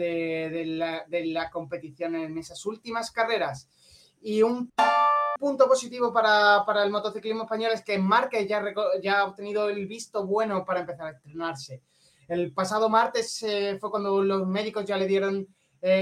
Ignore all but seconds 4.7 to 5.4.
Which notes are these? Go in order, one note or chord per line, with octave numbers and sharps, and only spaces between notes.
D5 F5 A5